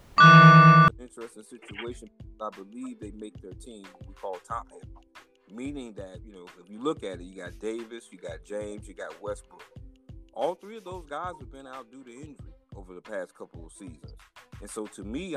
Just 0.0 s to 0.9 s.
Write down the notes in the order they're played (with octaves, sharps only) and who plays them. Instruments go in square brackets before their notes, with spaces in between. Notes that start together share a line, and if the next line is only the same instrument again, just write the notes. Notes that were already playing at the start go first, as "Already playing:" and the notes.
[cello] D#3 E3 [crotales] D6 F#6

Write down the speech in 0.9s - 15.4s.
an interesting situation. I believe they make their team we call top heavy, meaning that you know, if you look at it, you got Davis, you got James, you got Westbrook. All three of those guys have been out due to injury over the past couple of seasons. And so to me,